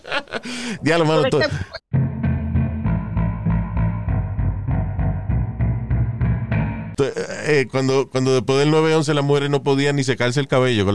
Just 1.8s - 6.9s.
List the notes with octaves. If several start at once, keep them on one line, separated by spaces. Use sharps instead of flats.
E2 C3 E3 A3
E2 C3 E3 A3
E2 C3 E3 A3
A1 G#2 E3
A1 G#2 E3
A1 G#2 E3
A1 G#2 E3
G1 F2 C3
G1 F2 C3
G1 F2 C3
G1 F2 C3
B1 A2 E3
B1 A2 E3
B1 A2 E3
B1 A2 E3
A1 G#2 D#3